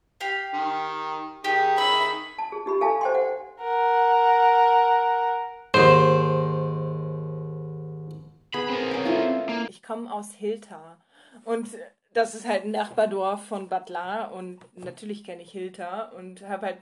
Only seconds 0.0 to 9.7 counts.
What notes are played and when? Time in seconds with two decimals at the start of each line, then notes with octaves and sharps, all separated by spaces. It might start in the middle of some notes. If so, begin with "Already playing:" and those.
0.21 G4 F5
0.54 D#3
1.44 D#3 G4 G#4
1.78 E5 B5
2.38 A5
2.52 G#4
2.66 D#4 G4 B5
2.81 A4 F5 G#5 A5
3.01 C5 G5 C6
3.14 F#5
3.61 A#4 F#5
5.74 D#2 G#2 C5
8.54 B3 G#4 B5
8.69 C4 A#4
8.91 C#4 G5
9.05 A3 E4 F4
9.49 A#3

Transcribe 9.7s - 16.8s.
Ich komme aus Hilter. Und das ist halt ein Nachbardorf von La und natürlich kenne ich Hilter und habe halt